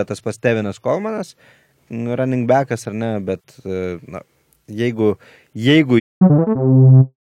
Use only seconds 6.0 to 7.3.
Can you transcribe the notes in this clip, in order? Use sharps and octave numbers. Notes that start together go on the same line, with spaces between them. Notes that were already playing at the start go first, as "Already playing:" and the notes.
F#3
D3
E3
A3
C3